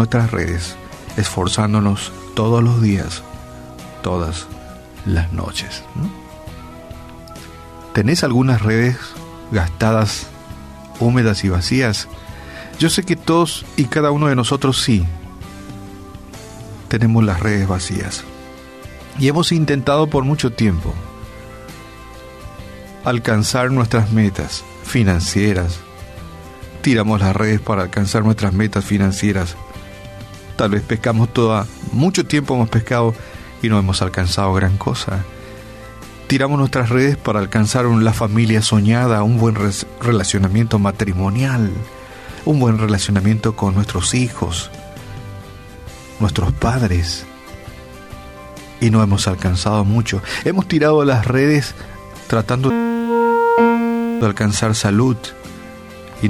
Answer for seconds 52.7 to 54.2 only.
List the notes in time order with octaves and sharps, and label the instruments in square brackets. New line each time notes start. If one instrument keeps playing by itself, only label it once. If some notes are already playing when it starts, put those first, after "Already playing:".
Already playing: [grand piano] A#3
[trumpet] A#4
[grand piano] A#3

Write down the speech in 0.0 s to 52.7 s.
nuestras redes, esforzándonos todos los días, todas las noches. ¿Tenés algunas redes gastadas, húmedas y vacías? Yo sé que todos y cada uno de nosotros sí tenemos las redes vacías. Y hemos intentado por mucho tiempo alcanzar nuestras metas financieras. Tiramos las redes para alcanzar nuestras metas financieras. Tal vez pescamos toda, mucho tiempo hemos pescado y no hemos alcanzado gran cosa. Tiramos nuestras redes para alcanzar la familia soñada, un buen relacionamiento matrimonial, un buen relacionamiento con nuestros hijos, nuestros padres. Y no hemos alcanzado mucho. Hemos tirado las redes tratando